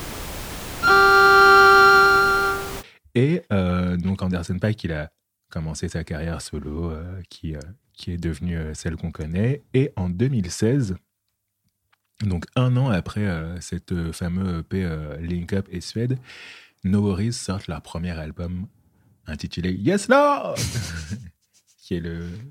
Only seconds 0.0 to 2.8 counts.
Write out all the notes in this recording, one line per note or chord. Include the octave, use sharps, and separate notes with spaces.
G4 F6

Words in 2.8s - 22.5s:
Et donc Anderson Paak, il a commencé sa carrière solo, qui, qui est devenue celle qu'on connaît. Et en 2016, donc un an après cette fameux EP Link Up et Suède, No Worries sortent leur premier album intitulé Yes Lord qui est le,